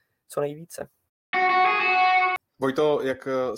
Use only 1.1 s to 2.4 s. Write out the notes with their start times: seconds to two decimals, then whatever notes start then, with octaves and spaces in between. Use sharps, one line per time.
1.35 F#4
1.50 F#4
1.66 G#4
1.81 F#4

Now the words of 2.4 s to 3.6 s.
Vojto, jak eh,